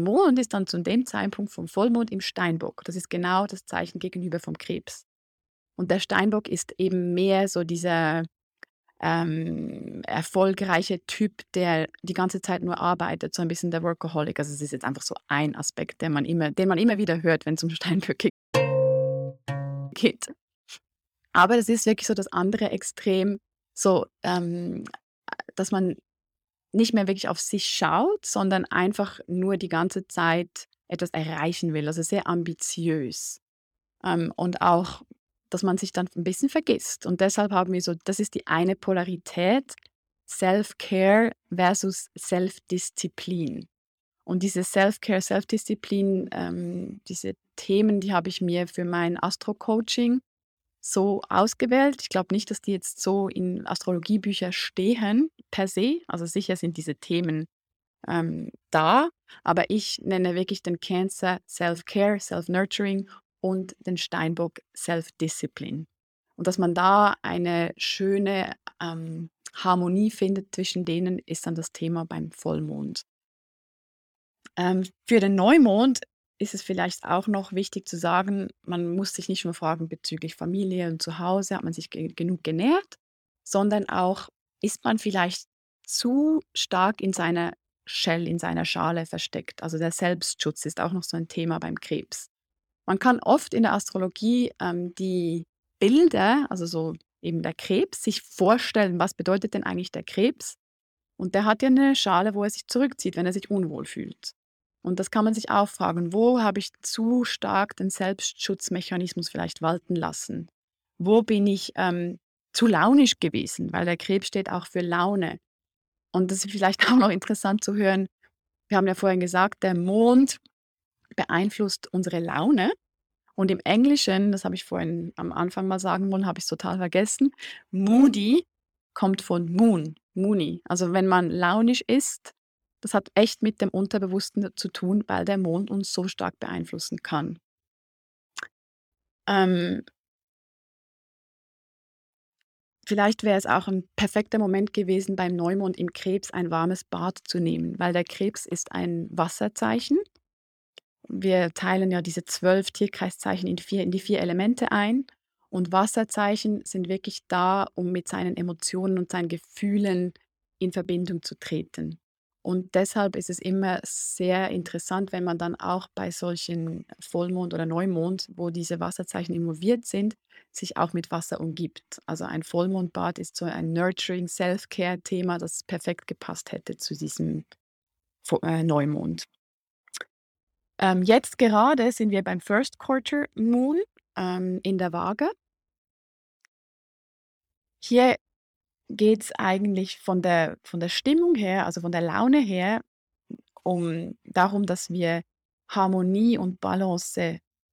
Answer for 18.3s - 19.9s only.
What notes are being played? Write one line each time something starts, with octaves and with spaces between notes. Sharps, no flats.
C#3 A#4 C5
C#3